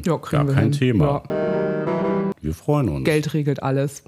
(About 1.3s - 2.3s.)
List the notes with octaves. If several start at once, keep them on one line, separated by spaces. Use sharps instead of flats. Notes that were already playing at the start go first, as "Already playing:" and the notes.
Already playing: D#3 G3 A3
F#3
G3
E3 F#3
G3
E3
G3